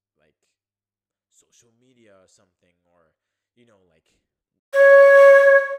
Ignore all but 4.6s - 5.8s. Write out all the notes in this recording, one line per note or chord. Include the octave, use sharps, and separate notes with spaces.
C#5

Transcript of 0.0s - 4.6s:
like social media or something or you know like